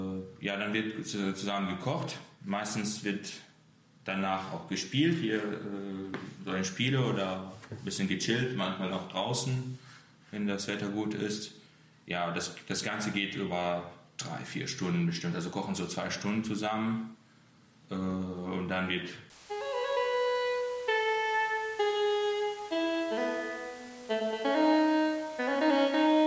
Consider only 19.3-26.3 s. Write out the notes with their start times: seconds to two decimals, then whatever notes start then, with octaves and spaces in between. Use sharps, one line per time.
19.50 G#4
19.61 C#5
19.73 B4
19.84 C#5
19.96 B4
20.88 A4
21.79 G#4
22.71 E4
23.11 A3
23.17 B3
24.09 A3
24.21 A3
24.32 A3
24.44 C#4
24.55 D#4
25.38 B3
25.48 C#4
25.61 D#4
25.71 C#4
25.94 D#4